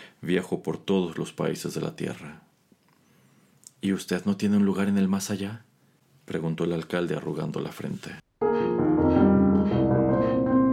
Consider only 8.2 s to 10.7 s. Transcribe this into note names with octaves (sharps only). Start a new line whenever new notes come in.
A#3 G#4
F3
D#2
F2 A#4
G3
C#3
G#3
C2
C2
A#2 C5
C4
C4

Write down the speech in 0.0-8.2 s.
viajo por todos los países de la tierra. ¿Y usted no tiene un lugar en el más allá? preguntó el alcalde arrugando la frente.